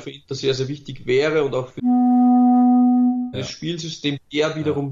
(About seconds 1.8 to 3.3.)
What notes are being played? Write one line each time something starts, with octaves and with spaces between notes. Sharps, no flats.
B3